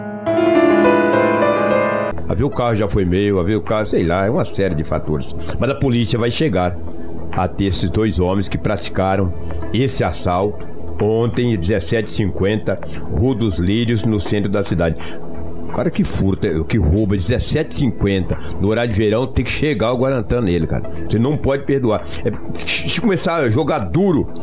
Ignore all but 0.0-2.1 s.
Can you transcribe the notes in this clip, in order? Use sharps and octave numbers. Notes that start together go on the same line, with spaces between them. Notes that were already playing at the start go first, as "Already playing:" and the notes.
Already playing: A2 G#3
A2 E4
F4
E4
D4
G#3
B4
A2 C5
D5
G#3
C5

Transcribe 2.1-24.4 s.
A ver o carro já foi meu, a ver o carro, sei lá, é uma série de fatores. Mas a polícia vai chegar a ter esses dois homens que praticaram esse assalto ontem, 17h50, Rua dos Lírios, no centro da cidade. O cara que furta, que rouba 17,50 no horário de verão, tem que chegar o Guarantã nele, cara. Você não pode perdoar. É, se começar a jogar duro